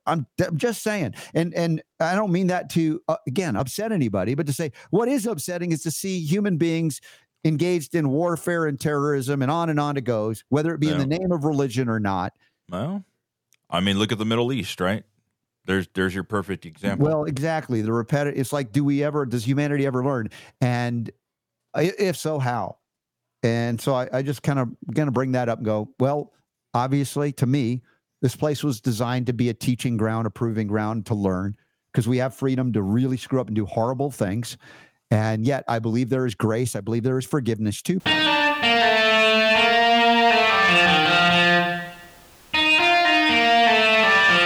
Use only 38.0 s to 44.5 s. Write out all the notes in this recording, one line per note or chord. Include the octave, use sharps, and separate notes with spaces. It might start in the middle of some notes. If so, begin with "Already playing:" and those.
D#4
D4
A#3
A3
A#3
A3
G3
F3
D#3
F3
F3
D#4
F4
D#4
A#3
A3
G3
F3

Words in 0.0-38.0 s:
I'm, I'm just saying, and and I don't mean that to uh, again upset anybody, but to say what is upsetting is to see human beings engaged in warfare and terrorism, and on and on it goes, whether it be in the name of religion or not. well, I mean, look at the Middle East, right? There's there's your perfect example. Well, exactly. The repetitive. It's like, do we ever? Does humanity ever learn? And if so, how? And so I, I just kind of going to bring that up and go. Well, obviously, to me, this place was designed to be a teaching ground, a proving ground to learn, because we have freedom to really screw up and do horrible things. And yet, I believe there is grace. I believe there is forgiveness too.